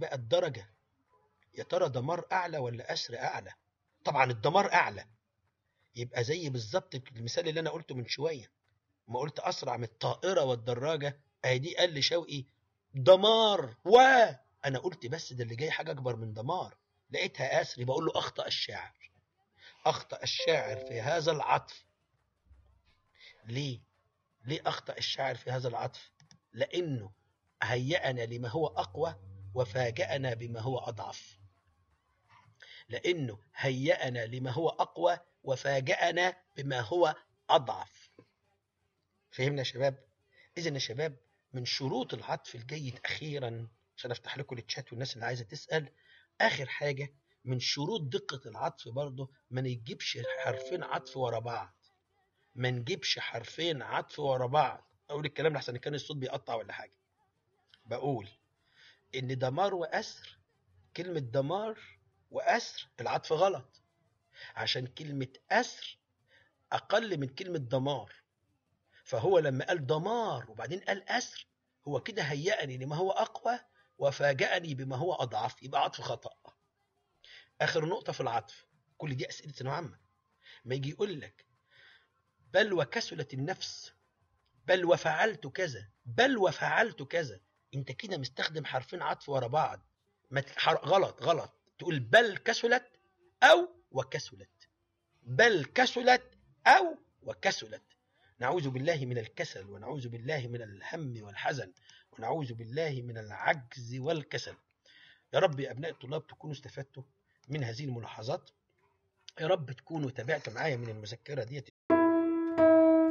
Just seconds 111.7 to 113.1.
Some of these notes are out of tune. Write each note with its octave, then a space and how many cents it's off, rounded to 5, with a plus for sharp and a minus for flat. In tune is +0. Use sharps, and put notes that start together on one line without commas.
E4 +5
E4 -40